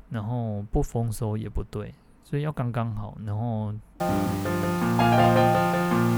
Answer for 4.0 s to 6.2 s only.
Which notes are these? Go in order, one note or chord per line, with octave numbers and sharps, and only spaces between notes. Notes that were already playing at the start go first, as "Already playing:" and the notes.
Already playing: F3 D#5 G5
G2
G2
F3
F3
A#2
A#2 F5 G#5
D#5 G5
F3 F5
C5 D#5
F3 D#5 G5
F3
F3
A#2